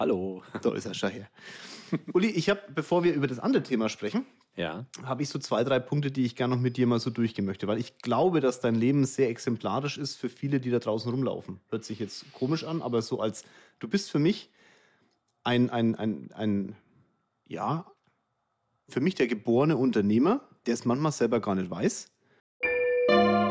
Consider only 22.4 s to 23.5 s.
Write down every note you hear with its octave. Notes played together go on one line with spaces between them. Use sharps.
B4 A6 D7
G#2 F4 D5 D7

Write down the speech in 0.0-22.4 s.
Hallo. Da ist er schon her. Uli, ich habe, bevor wir über das andere Thema sprechen, ja. habe ich so zwei, drei Punkte, die ich gerne noch mit dir mal so durchgehen möchte, weil ich glaube, dass dein Leben sehr exemplarisch ist für viele, die da draußen rumlaufen. Hört sich jetzt komisch an, aber so als, du bist für mich ein, ein, ein, ein ja, für mich der geborene Unternehmer, der es manchmal selber gar nicht weiß